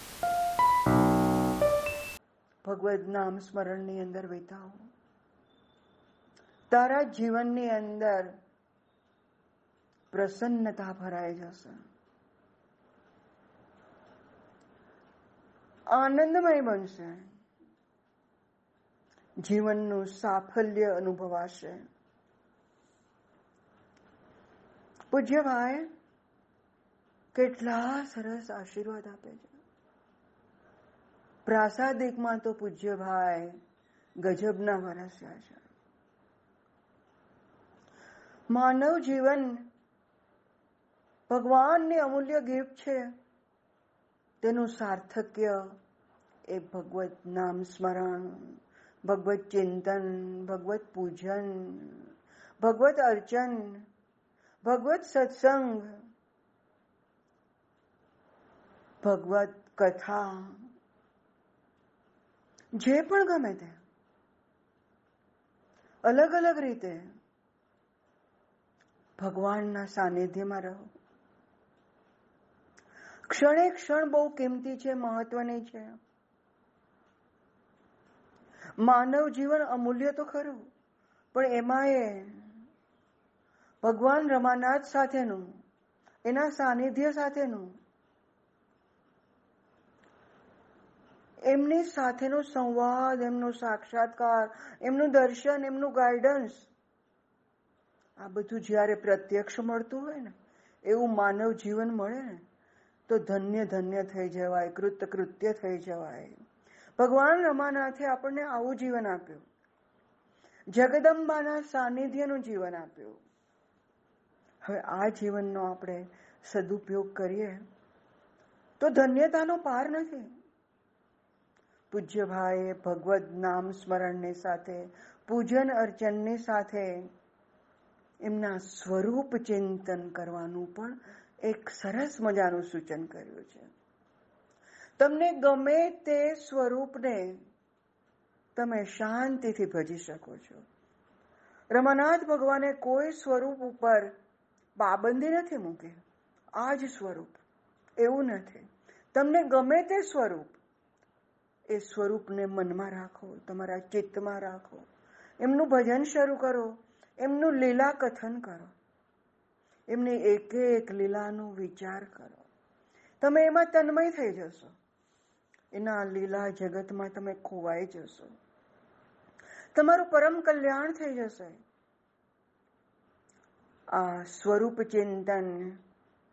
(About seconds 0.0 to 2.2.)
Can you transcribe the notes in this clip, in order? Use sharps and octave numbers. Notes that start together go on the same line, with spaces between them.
F5
B5
B1
D5
E7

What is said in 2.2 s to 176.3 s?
ભગવદ નામ સ્મરણની અંદર વિતાવો. તારા જીવનની અંદર પ્રસન્નતા ભરાઈ જશે. આનંદમય બનશે. જીવનનું સાફલ્ય અનુભવાશે. પૂજ્ય ભાઈ કેટલા સરસ આશીર્વાદ આપે છે. પ્રાસાદિકમાં તો પૂજ્ય ભાઈ ગજબના વરસ્યા છે. માનવ જીવન ભગવાનની અમૂલ્ય ગિફ્ટ છે. તેનું સાર્થક્ય એ ભગવત નામ સ્મરણ, ભગવત ચિંતન, ભગવત પૂજન, ભગવત અર્ચન ભગવત સત્સંગ, ભગવત કથા, જે પણ ગમે તે, અલગ અલગ રીતે ભગવાનના સાનિધ્યમાં રહો. ક્ષણે ક્ષણ બહુ કિંમતી છે, મહત્વની છે. માનવ જીવન અમૂલ્ય તો ખરું, પણ એમાં એ ભગવાન રમાનાથ સાથેનું, એના સાનિધ્ય સાથેનું, એમની સાથેનો સંવાદ, એમનો સાક્ષાત્કાર, એમનું દર્શન, એમનું ગાઈડન્સ આ બધું જ્યારે પ્રત્યક્ષ મળતું હોય ને, એવું માનવ જીવન મળે ને, તો ધન્ય ધન્ય થઈ જવાય કૃત્ય કૃત્ય થઈ જવાય. ભગવાન રમાનાથે આપણને આવું જીવન આપ્યું. જગદંબાના સાનિધ્યનું જીવન આપ્યું. હવે આ જીવનનો આપણે સદુપયોગ કરીએ તો ધન્યતાનો પાર નથી. પૂજ્ય ભાઈએ ભગવદ નામ સ્મરણની સાથે, પૂજન અર્ચનની સાથે એમના સ્વરૂપ ચિંતન કરવાનું પણ એક સરસ મજાનું સૂચન કર્યું છે. તમને ગમે તે સ્વરૂપને તમે શાંતિથી ભજી શકો છો. રમાનાથ ભગવાને કોઈ સ્વરૂપ ઉપર પાબંદી નથી મૂકી. આ જ સ્વરૂપ. એવું નથી. તમને ગમે તે સ્વરૂપ, એ સ્વરૂપને મનમાં રાખો, તમારા ચિત્તમાં રાખો. એમનું ભજન શરૂ કરો, એમનું લીલા કથન કરો. એમની એકે એક લીલાનું વિચાર કરો. તમે એમાં તન્મય થઈ જશો. એના લીલા જગતમાં તમે ખોવાઈ જશો. તમારું પરમ કલ્યાણ થઈ જશે. આ સ્વરૂપ ચિંતન